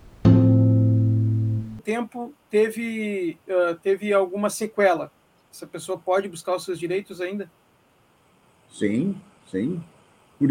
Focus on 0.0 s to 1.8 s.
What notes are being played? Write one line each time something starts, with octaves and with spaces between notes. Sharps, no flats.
A2 F3 C4